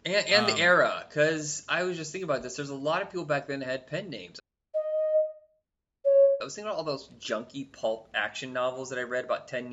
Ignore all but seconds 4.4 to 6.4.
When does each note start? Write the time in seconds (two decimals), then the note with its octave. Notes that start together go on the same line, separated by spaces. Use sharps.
4.74 D#5
6.04 C#5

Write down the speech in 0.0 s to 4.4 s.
And, and Um, the era, because I was just thinking about this. There's a lot of people back then that had pen names.